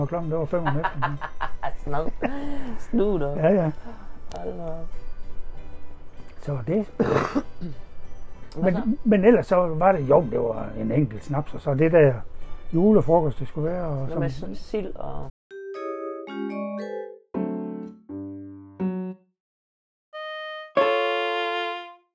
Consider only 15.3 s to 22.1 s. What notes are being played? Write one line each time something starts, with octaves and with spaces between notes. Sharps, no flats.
G4
E4 G4 G#4 C#5 D#5 D#6
G#3 C#4 F4 G4
G#3 D5 D#5 C#6
G4 A4 B4 C5 G#5
D3 F#3 A3 C4
G2
F#3
D#5
F4 A4 C#5